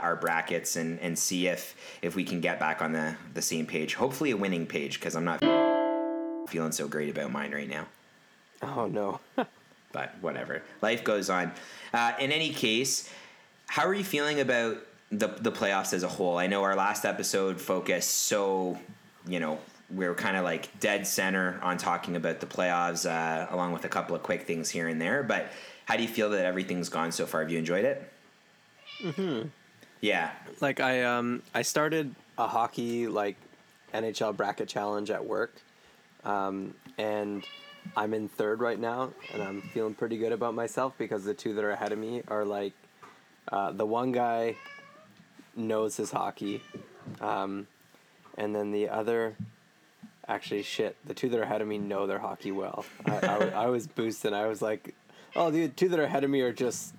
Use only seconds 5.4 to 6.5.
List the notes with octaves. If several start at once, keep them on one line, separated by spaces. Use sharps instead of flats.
D4 E4 C5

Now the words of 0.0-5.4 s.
our brackets and, and see if if we can get back on the the same page. Hopefully, a winning page because I'm not